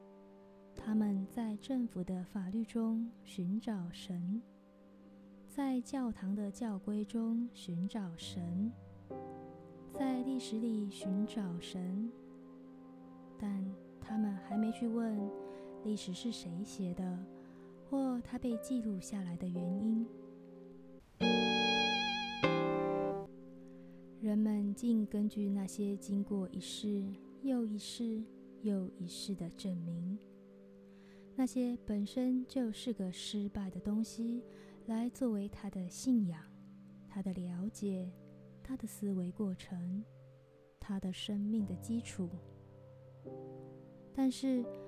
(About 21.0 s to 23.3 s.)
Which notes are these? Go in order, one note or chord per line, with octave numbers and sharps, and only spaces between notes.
D3 F#3 A#3 G#5
E3 G3 D4 C5